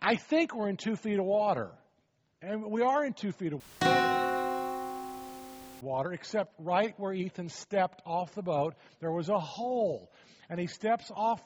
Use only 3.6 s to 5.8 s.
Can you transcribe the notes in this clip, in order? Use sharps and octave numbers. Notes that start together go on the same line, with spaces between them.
C4 F#4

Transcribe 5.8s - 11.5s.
water, except right where Ethan stepped off the boat, there was a hole. And he steps off